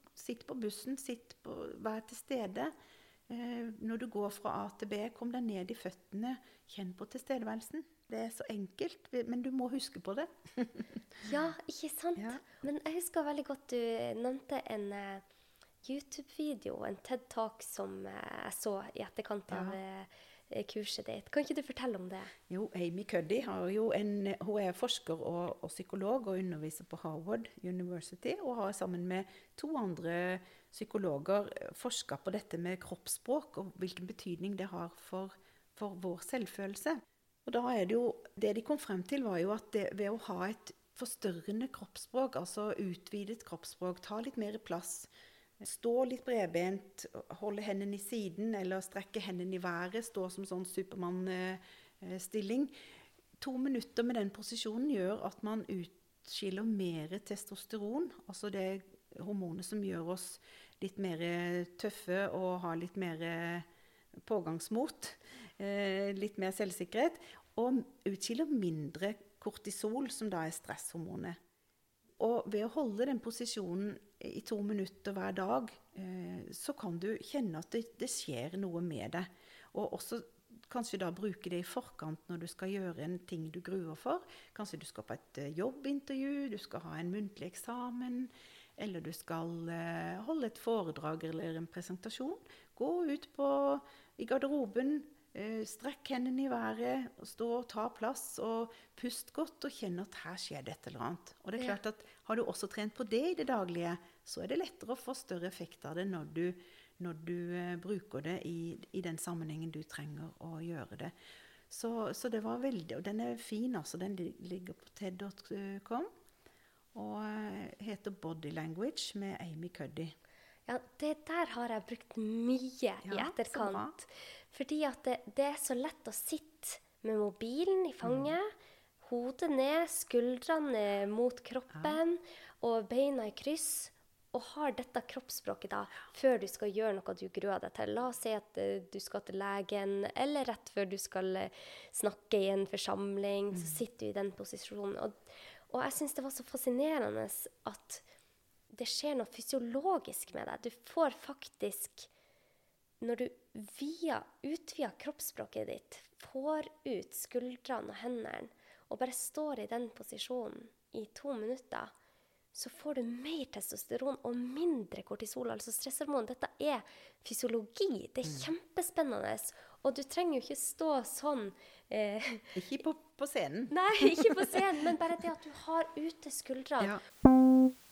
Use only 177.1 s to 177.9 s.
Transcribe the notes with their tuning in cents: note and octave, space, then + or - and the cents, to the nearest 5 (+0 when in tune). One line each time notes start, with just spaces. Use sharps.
C4 -15